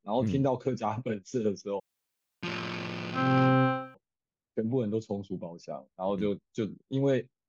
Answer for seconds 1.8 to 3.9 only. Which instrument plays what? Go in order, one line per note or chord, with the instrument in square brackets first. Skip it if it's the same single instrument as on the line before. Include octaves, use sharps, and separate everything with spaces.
[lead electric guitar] A2 F3
[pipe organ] C3 [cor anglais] C4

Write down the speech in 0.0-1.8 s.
然后听到客家本色的时候。